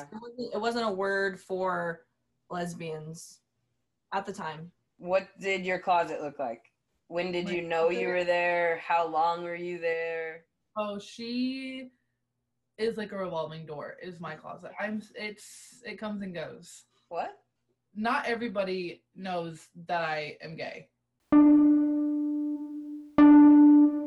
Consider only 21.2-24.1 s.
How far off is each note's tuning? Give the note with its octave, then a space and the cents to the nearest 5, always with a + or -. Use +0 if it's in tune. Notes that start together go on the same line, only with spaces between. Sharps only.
D4 +15
D4 +5